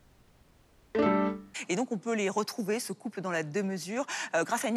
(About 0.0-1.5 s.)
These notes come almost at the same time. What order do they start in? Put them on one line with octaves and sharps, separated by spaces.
A3 D4 A4 G3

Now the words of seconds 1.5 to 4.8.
Et donc on peut les retrouver, ce couple dans la deux-mesures, euh, grâce à une